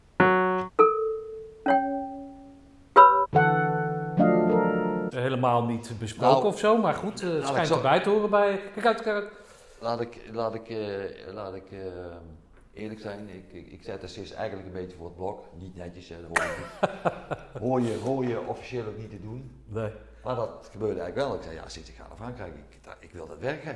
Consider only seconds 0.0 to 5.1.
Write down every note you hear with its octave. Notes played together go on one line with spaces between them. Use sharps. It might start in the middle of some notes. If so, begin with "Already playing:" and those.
F#3
A4 A#4
C#4 C#5 G5
G4 B4 C#5 B5 E6
D3 E3 A4 F#5
F3 F#3 A3 D4 D#5 F5
F#3 A4 A#4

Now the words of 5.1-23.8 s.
helemaal niet besproken Nou, of zo. Maar goed, het ik schijnt zal- erbij te horen bij... Kijk uit, kijk uit. Laat ik, laat ik, laat ik eerlijk zijn, ik, ik, ik zet SIS eigenlijk een beetje voor het blok. Niet netjes, hè, dat hoor je, hoor, je, hoor je officieel ook niet te doen. Nee. Maar dat gebeurde eigenlijk wel. Ik zei, ja SIS, ik ga naar Frankrijk, ik, daar- ik wil dat werk gaan,